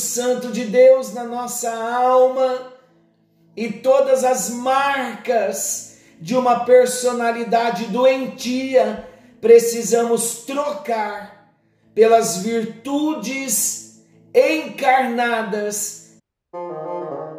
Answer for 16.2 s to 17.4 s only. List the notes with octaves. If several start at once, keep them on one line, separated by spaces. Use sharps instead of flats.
F3
D#3
F3
D#3
C#3
D#3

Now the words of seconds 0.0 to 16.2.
Santo de Deus na nossa alma e todas as marcas de uma personalidade doentia precisamos trocar pelas virtudes encarnadas